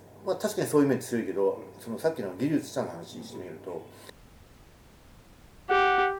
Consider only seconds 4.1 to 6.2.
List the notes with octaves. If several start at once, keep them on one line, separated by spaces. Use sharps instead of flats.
G4 F#5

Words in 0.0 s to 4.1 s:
は確かにそういう面強いけどそのさっきの技術者の話してみると